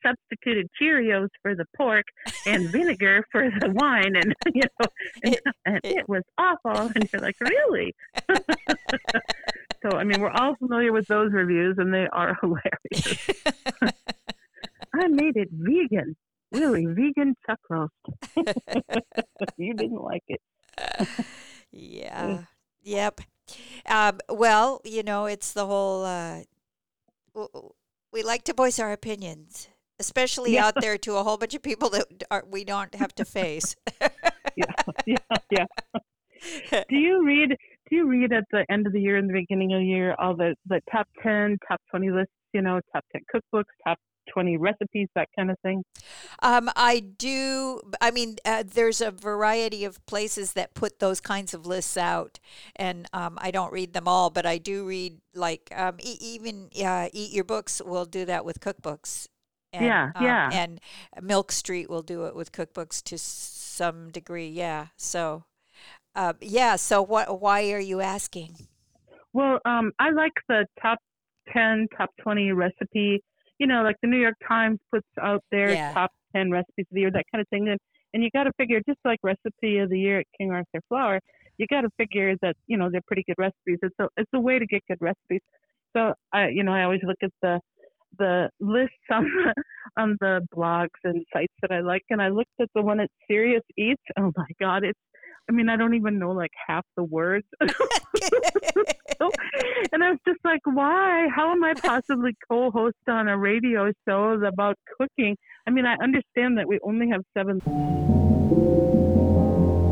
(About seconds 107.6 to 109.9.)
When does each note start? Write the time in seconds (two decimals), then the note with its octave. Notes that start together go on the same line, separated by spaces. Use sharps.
107.66 D3
107.87 F2
108.08 F1
108.30 F1
108.51 F3
108.72 F3
108.93 F1
109.15 F1
109.36 F2
109.57 F2